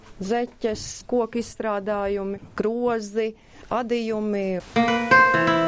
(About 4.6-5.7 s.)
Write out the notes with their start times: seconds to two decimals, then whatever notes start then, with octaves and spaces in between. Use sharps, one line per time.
4.76 A#3
4.88 B4
5.11 C5
5.34 E3
5.47 E4